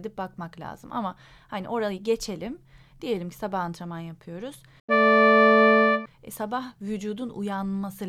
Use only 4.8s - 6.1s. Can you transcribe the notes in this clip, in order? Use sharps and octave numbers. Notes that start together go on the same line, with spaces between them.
A3 D5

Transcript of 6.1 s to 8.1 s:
E, sabah vücudun uyanması